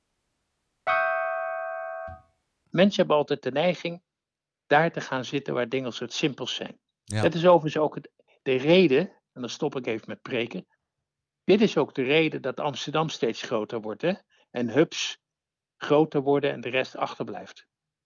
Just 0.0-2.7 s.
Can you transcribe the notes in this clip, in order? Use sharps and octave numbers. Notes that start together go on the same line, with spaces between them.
E5 F#5 C#6 D#6 G6